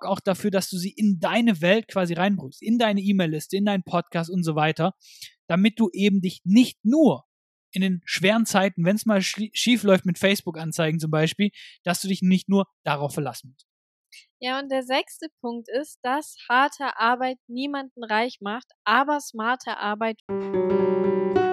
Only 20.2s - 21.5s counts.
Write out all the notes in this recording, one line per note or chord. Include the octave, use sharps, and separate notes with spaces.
G3
F#3
G3
F#3
G3
F#4